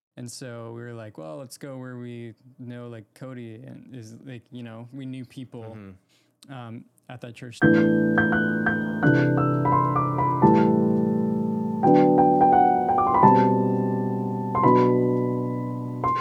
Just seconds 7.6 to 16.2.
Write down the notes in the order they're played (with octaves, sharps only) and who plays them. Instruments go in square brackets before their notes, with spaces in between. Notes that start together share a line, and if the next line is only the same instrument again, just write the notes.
[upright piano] A2 E3 B3 D4 G6
G6
F#6
G6
C3 E3 A3 D4 F#6
E6
B5
C6
D6
B5
A2 E3 G3 A5
D3 F#3 B3 D4 G5
G5
G5
F#5
G5
D6
C6
B5
B2 G3 C4 A5
C6
B2 F#3 B3 D4 B5
C6